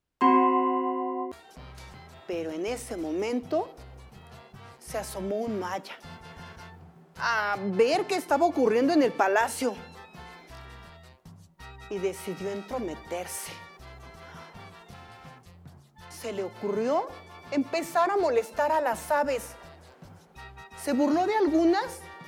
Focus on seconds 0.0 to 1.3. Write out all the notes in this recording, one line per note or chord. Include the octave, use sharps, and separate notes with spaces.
C4 F#4 B5 C6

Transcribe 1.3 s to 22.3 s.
Pero en ese momento se asomó un maya a ver qué estaba ocurriendo en el palacio y decidió entrometerse. Se le ocurrió empezar a molestar a las aves. Se burló de algunas